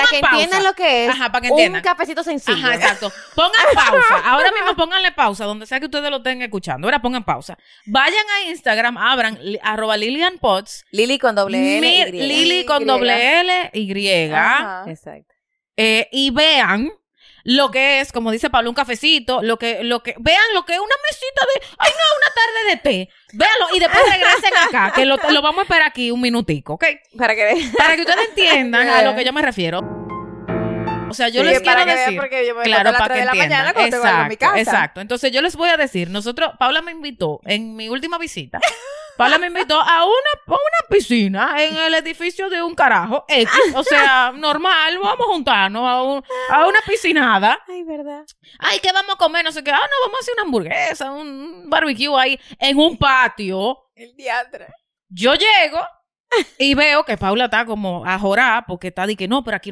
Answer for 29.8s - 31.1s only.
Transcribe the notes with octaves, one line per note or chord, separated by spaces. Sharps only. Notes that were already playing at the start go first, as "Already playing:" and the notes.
Already playing: B1 A2 F3 G#3
C6
A#1 A2 F3 A3
A5